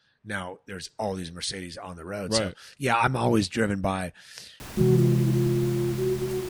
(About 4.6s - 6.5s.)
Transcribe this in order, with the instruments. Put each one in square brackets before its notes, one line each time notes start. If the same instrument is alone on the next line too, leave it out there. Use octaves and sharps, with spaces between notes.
[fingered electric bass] C3 E3 G#3 [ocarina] F#4
[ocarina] F4
F4
E4
F4
F#4
F#4
F#4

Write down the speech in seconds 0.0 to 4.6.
now there's all these Mercedes on the road. So yeah, I'm always driven by